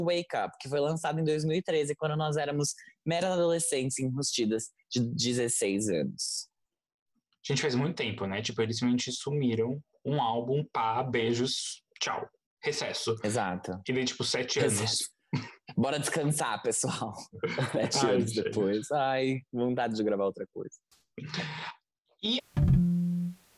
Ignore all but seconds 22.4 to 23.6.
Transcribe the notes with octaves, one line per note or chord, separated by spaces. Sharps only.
D3
F2
C3
F3